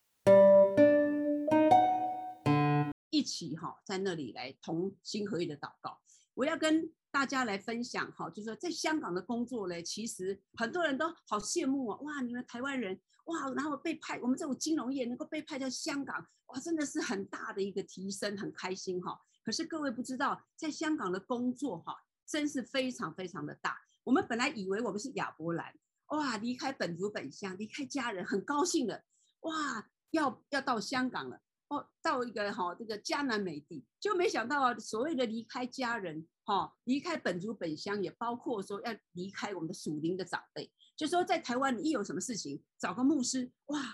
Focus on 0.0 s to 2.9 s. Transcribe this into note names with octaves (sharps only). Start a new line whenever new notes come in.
G3
D4
D#4
F#5
D3